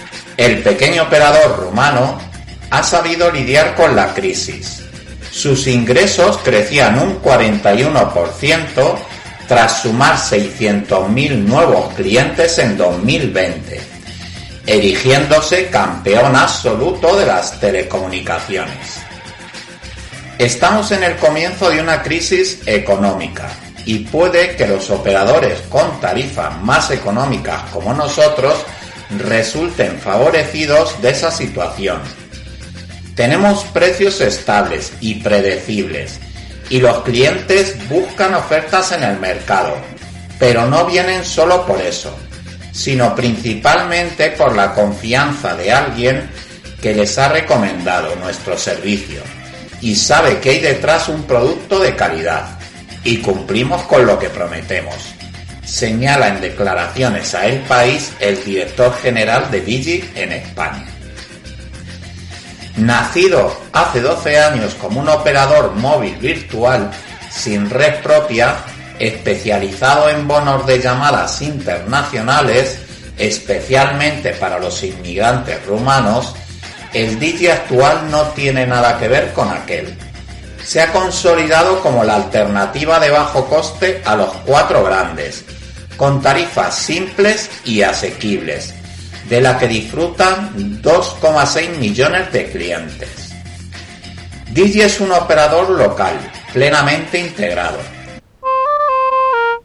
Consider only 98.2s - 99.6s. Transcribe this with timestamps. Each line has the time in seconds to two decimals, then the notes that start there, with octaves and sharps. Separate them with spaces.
98.45 C5
98.66 D5
98.79 D5
98.89 C5
99.11 C5
99.33 A#4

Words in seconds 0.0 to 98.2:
el pequeño operador rumano, ha sabido lidiar con la crisis sus ingresos crecían un 41% tras sumar 600.000 nuevos clientes en 2020, erigiéndose campeón absoluto de las telecomunicaciones. Estamos en el comienzo de una crisis económica y puede que los operadores con tarifas más económicas como nosotros resulten favorecidos de esa situación tenemos precios estables y predecibles y los clientes buscan ofertas en el mercado, pero no vienen solo por eso, sino principalmente por la confianza de alguien que les ha recomendado nuestro servicio y sabe que hay detrás un producto de calidad y cumplimos con lo que prometemos. Señala en declaraciones a El País el director general de Digi en España. Nacido hace 12 años como un operador móvil virtual sin red propia, especializado en bonos de llamadas internacionales, especialmente para los inmigrantes rumanos, el Digi actual no tiene nada que ver con aquel. Se ha consolidado como la alternativa de bajo coste a los cuatro grandes, con tarifas simples y asequibles, de la que disfrutan 2,6 millones de clientes. Digi es un operador local, plenamente integrado.